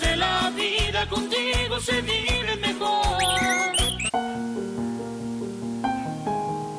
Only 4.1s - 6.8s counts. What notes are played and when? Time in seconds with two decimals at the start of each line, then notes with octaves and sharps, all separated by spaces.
4.13 A#3 F#5
4.35 A#2
4.56 G3
4.78 A#2
4.99 A#3
5.20 A#2
5.41 G3
5.62 A#2
5.83 C4 G5
6.05 D#3
6.26 G#3 G#5
6.47 D#3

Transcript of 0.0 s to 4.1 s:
de la vida contigo se viven mejor.